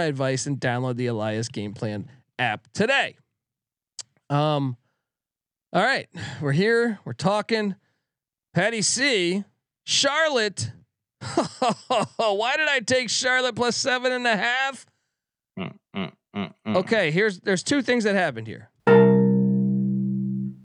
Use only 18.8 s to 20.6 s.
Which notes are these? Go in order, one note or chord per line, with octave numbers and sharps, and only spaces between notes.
C2 A#4 A5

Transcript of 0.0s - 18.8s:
advice and download the Elias Game Plan app today. Um, all right, we're here. We're talking. Patty C, Charlotte. Why did I take Charlotte plus seven and a half? Mm, mm, mm. Okay, here's there's two things that happened here.